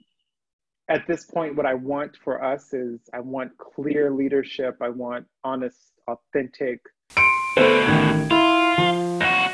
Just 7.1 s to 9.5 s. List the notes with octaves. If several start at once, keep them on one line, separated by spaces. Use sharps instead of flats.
C6 C#7 D7
D2 B2 B3 A4 C5
A1 D#3 G#6
E4 F4
F3
C#2 F#4 A#6